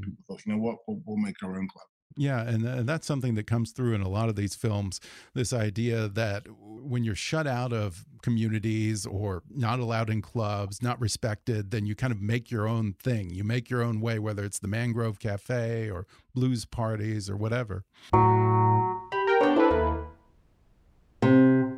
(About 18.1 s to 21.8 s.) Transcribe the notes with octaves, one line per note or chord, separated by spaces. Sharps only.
A2 F#3
G4 B5
A#4 G5
B3 D4 C#5 G5
E4 A4 B4 C5
D#2 A#3
C3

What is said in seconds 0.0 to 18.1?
people thought, you know what, we'll, we'll make our own club. Yeah, and, and that's something that comes through in a lot of these films. This idea that when you're shut out of communities or not allowed in clubs, not respected, then you kind of make your own thing. You make your own way, whether it's the Mangrove Cafe or blues parties or whatever.